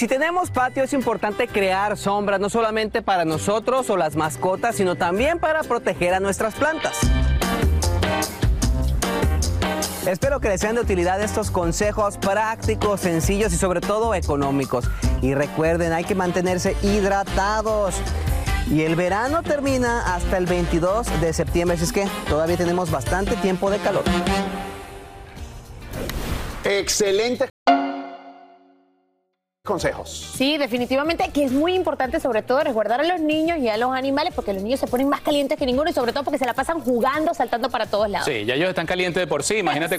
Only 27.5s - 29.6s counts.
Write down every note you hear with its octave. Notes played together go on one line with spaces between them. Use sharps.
F#3 C#4 F5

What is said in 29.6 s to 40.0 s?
consejos. Sí, definitivamente que es muy importante sobre todo resguardar a los niños y a los animales porque los niños se ponen más calientes que ninguno y sobre todo porque se la pasan jugando, saltando para todos lados. Sí, ya ellos están calientes de por sí, imagínate